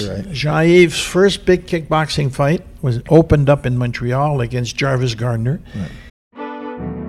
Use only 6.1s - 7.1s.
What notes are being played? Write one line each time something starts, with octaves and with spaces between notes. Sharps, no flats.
B3 D4 A4 B4
D#2 B2 E3 F#3 A3